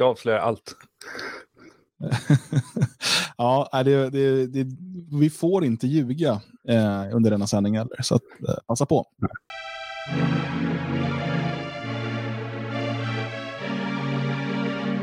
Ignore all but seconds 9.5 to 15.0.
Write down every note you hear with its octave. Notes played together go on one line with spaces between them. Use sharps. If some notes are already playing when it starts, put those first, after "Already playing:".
Already playing: E5 G5
F2 C#3 E3 A#3 C#4
D5 F5
A#2 A3 C#4
D5 F5
E5 G5
C#5 E5
C#3 G3 A#3 C#4 A#4 D5